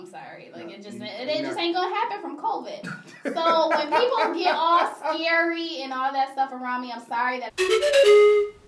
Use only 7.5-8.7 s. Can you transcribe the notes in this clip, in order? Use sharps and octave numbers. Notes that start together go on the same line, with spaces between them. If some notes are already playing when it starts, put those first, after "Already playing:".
F#4
A4
D5
C#5
G#4